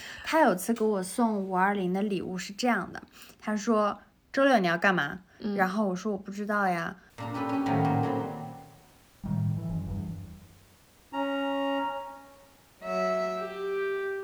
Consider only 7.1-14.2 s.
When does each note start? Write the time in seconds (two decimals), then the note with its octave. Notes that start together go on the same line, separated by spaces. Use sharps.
7.18 A#2 D4 A#5
7.34 C#4 G4 A4 B4
7.49 C#4 G4
7.66 A2 D#3 F3 F#3 A3 B3
7.85 A#2
8.03 F#3 G3 C4
9.24 A2 D#3 G3
9.57 E3
9.69 F#1
9.87 E2 G2
11.13 C#4 A#5
12.81 F#3 E5
13.38 G4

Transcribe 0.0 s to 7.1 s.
他有次给我送五二零的礼物是这样的，他说周六你要干嘛？然后我说我不知道呀。